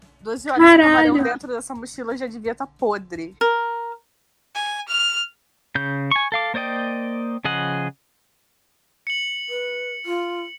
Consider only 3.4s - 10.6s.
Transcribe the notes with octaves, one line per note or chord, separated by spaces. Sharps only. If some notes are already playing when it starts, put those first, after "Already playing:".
A#4
G#5
F6
C#3 G6
G#5 C#6
A4 F5 D6
A#3 C5 D5 D#5 G5
C#3 F3 G#4 D#5 F#5
C#7 F#7
B4
F4